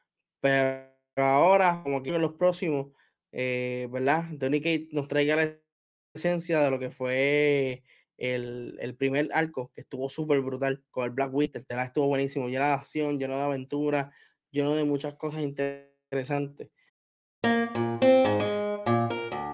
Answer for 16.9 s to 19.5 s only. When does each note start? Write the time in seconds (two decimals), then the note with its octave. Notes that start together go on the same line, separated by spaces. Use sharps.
17.44 A#3
17.75 A#2
18.02 C4
18.25 G#2
18.40 G#3
18.86 A#2
19.10 A#4
19.32 D2